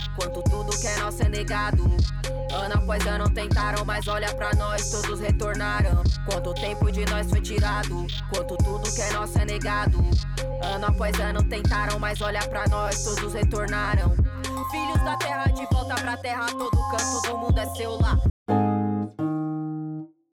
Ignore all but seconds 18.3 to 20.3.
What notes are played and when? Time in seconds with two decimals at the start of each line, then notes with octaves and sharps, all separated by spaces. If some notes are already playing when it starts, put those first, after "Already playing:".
18.48 G#2 G#3 C4 A4 D#5 G#5
19.19 D#3